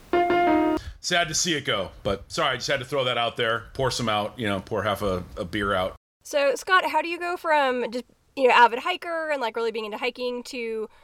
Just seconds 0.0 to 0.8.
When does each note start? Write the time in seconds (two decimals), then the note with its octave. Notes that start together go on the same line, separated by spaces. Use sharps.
0.13 F4
0.30 F4
0.47 D#4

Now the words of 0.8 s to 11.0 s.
sad to see it go. But sorry, I just had to throw that out there. Pour some out. You know, pour half a, a beer out. So, Scott, how do you go from just you know avid hiker and like really being into hiking to